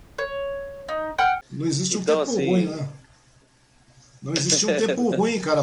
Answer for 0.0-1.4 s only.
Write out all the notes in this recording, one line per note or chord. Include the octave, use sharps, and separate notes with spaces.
C#5
D#4
F#5 G5 F6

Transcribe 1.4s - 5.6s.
Não existe um então, tempo assim, ruim, né? Não existe um tempo ruim, cara.